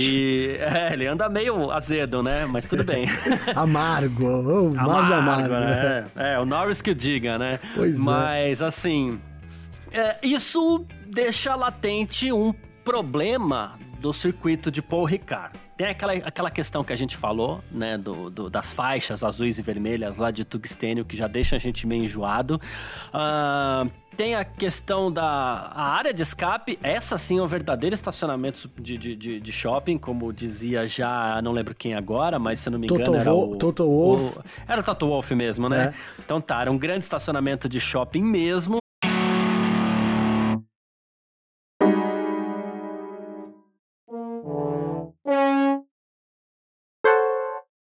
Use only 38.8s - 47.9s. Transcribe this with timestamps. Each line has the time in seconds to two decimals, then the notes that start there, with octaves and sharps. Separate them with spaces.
39.04 A2 F#3
41.81 G3 G#3 D#4 F#4
44.09 A#3
44.44 E2 D3 E3
45.27 C#4
47.04 A4 C5 C#5 F#5 A5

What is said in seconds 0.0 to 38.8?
E é, ele anda meio azedo, né? Mas tudo bem. amargo, oh, amargo, amargo. Né? É, o Norris que o diga, né? Pois é. Mas, é. assim, é, isso deixa latente um problema do circuito de Paul Ricard. Tem aquela, aquela questão que a gente falou, né, do, do das faixas azuis e vermelhas lá de tungstênio, que já deixa a gente meio enjoado. Uh, tem a questão da a área de escape, essa sim é um verdadeiro estacionamento de, de, de, de shopping, como dizia já, não lembro quem agora, mas se não me engano Toto era o... Toto Wolff. O, era o Toto Wolff mesmo, né? É. Então tá, era um grande estacionamento de shopping mesmo.